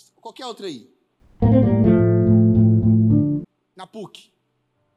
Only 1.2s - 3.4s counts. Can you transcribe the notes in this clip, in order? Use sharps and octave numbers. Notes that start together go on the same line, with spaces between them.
A2 A#3
C4
G3 A#3
A2
F3 A3
A2
A2
A2
A2
D3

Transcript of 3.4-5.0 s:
na PUC.